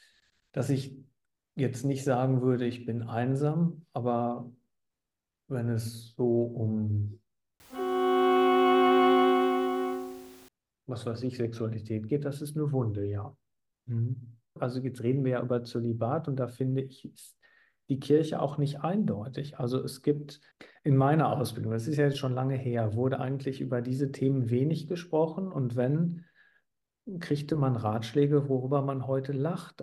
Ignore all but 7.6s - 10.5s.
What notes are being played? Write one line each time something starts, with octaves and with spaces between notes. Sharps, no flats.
C4 F#4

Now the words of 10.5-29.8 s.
was weiß ich, Sexualität geht, das ist eine Wunde, ja. Mhm. Also jetzt reden wir ja über Zölibat und da finde ich, ist die Kirche auch nicht eindeutig. Also es gibt in meiner Ausbildung, das ist ja jetzt schon lange her, wurde eigentlich über diese Themen wenig gesprochen und wenn, kriegte man Ratschläge, worüber man heute lacht.